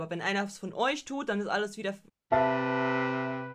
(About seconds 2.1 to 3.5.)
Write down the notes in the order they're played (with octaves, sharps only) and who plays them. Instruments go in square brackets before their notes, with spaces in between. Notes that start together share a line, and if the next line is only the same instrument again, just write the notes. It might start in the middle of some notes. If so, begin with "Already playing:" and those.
[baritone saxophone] C3 [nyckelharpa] B4 [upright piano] E5 A5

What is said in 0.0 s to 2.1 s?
aber wenn einer es von euch tut, dann ist alles wieder